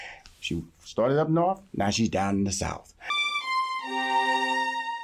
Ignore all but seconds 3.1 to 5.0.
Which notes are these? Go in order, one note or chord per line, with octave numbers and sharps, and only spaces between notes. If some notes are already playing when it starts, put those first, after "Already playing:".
Already playing: D6
C6
C4 G4 A#5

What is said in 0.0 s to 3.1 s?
She started up north, now she's down in the south.